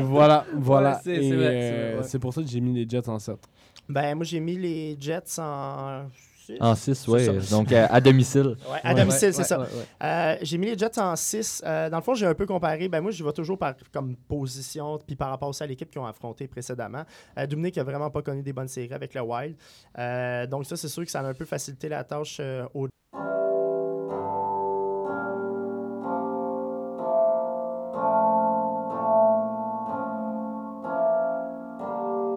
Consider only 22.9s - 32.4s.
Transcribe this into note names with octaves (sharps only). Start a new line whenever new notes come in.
E3 G3 C#4 F4
G2 D3 G3
A#2 G3 C#4
F3 A#3 C#4 G4
F3 A#3 E4
A#2 F3 A3 C#4
A#2 A3 E4
A2 F3 C#4
F3 A#3 C#4 E4
D3 G3 A#3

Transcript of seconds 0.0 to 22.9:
voilà, voilà. Euh, ouais. c'est pour ça que j'ai mis les Jets en 7. Ben, moi, j'ai mis les Jets en. En 6, C'est oui. Donc, à, à domicile. Ouais, à Ouais. domicile, Ouais, c'est ouais, ça. ouais, ouais. Euh, j'ai mis les Jets en 6. dans le fond, j'ai un peu comparé. Ben moi, je vais toujours par comme position, puis par rapport aussi à l'équipe qu'ils ont affronté précédemment. Euh, Dominique n'a vraiment pas connu des bonnes séries avec le Wild. Euh, donc ça, c'est sûr que ça a un peu facilité la tâche euh, aux